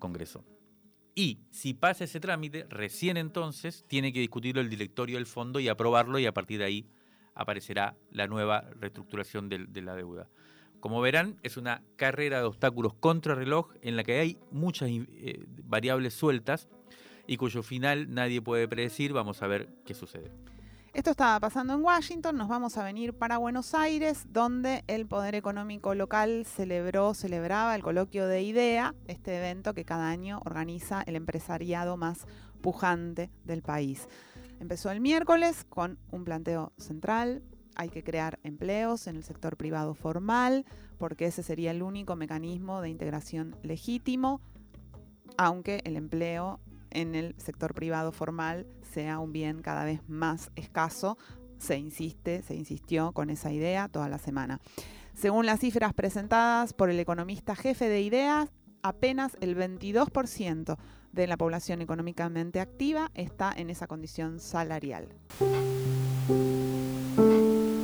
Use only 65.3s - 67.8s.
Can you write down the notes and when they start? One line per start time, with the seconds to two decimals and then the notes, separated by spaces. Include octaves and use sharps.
65.40 C3 G4
65.85 C3
66.29 C4 G4
66.73 C4
67.18 A3 D4 A4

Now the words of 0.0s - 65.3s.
Congreso. Y si pasa ese trámite, recién entonces tiene que discutirlo el directorio del fondo y aprobarlo y a partir de ahí aparecerá la nueva reestructuración de la deuda. Como verán, es una carrera de obstáculos contra reloj en la que hay muchas eh, variables sueltas y cuyo final nadie puede predecir. Vamos a ver qué sucede. Esto estaba pasando en Washington, nos vamos a venir para Buenos Aires, donde el Poder Económico Local celebró, celebraba el coloquio de IDEA, este evento que cada año organiza el empresariado más pujante del país. Empezó el miércoles con un planteo central, hay que crear empleos en el sector privado formal, porque ese sería el único mecanismo de integración legítimo, aunque el empleo en el sector privado formal sea un bien cada vez más escaso. Se insiste, se insistió con esa idea toda la semana. Según las cifras presentadas por el economista jefe de ideas, apenas el 22% de la población económicamente activa está en esa condición salarial